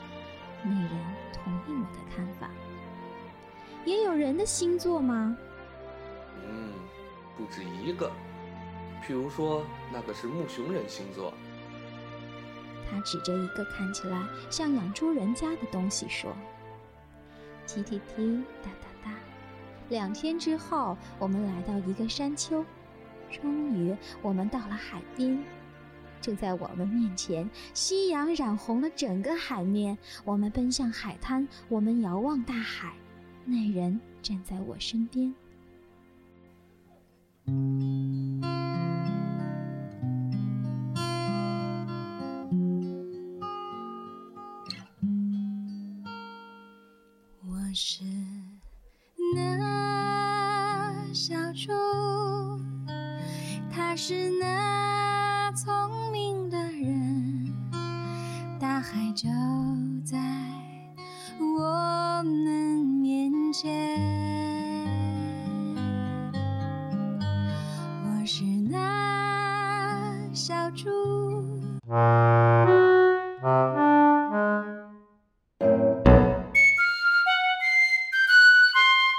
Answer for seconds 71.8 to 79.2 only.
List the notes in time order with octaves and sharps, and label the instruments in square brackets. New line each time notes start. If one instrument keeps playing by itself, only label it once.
[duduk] A#2
F#4
C3
D4
G#3
[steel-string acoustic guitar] F#2 A2 C4
[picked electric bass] B1 [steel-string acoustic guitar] F#2 B3
[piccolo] C#7
F6
F#5
C7
G6
F#6
C6